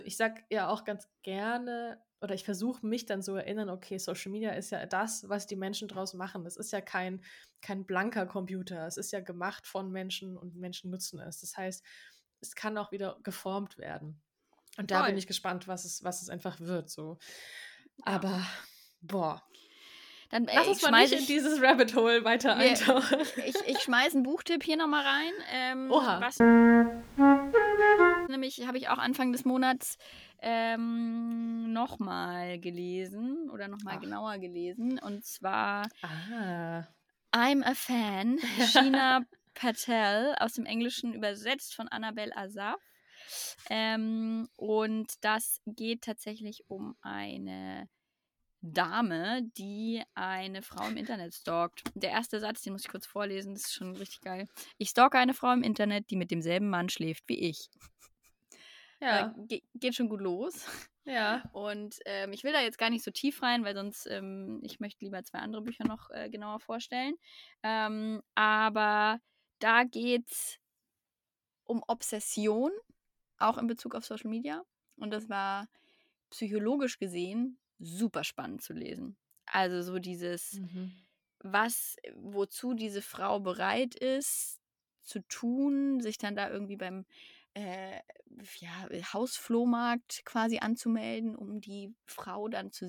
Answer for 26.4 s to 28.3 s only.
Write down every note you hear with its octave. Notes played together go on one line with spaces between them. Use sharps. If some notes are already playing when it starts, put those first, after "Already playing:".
Already playing: A#3
C#4
A#4
G#4
G#4
F4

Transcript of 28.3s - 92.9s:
nämlich, habe ich auch Anfang des Monats ähm, nochmal gelesen oder nochmal genauer gelesen. Und zwar Ah. I'm a Fan, Sheena Patel, aus dem Englischen übersetzt von Annabelle Azar. Ähm, und das geht tatsächlich um eine Dame, die eine Frau im Internet stalkt. Der erste Satz, den muss ich kurz vorlesen, das ist schon richtig geil. Ich stalke eine Frau im Internet, die mit demselben Mann schläft wie ich. Ja. Ge geht schon gut los. Ja. Und ähm, ich will da jetzt gar nicht so tief rein, weil sonst, ähm, ich möchte lieber zwei andere Bücher noch äh, genauer vorstellen. Ähm, aber da geht es um Obsession, auch in Bezug auf Social Media. Und das war psychologisch gesehen super spannend zu lesen. Also so dieses, mhm. was, wozu diese Frau bereit ist zu tun, sich dann da irgendwie beim äh, ja, Hausflohmarkt quasi anzumelden, um die Frau dann zu